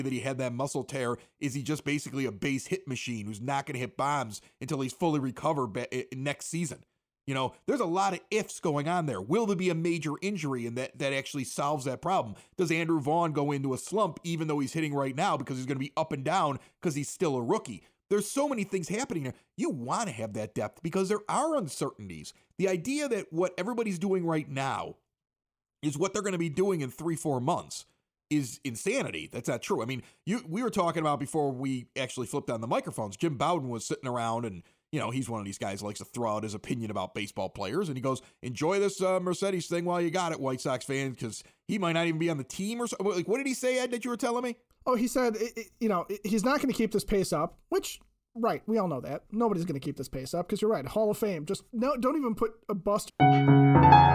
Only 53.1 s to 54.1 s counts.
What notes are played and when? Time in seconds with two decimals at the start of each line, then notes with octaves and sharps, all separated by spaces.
53.20 C#3 F#5
53.48 C#3
53.75 E2
53.83 A5
53.92 G#5